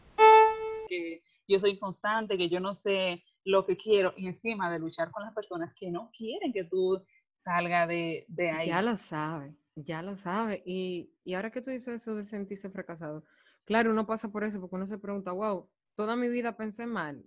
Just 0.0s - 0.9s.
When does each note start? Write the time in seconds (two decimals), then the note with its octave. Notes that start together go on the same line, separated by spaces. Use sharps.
0.19 A4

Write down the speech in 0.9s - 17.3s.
Que yo soy constante, que yo no sé lo que quiero y encima de luchar con las personas que no quieren que tú salga de, de ahí. Ya lo sabe, ya lo sabe. Y, y, ahora que tú dices eso de sentirse fracasado, claro, uno pasa por eso porque uno se pregunta, wow, toda mi vida pensé mal